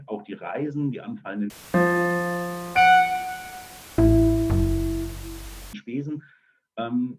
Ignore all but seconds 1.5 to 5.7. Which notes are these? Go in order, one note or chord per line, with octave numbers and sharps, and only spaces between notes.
F3
F#5 D7
A1 E4
F#1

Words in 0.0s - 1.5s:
Auch die Reisen, die anfallenden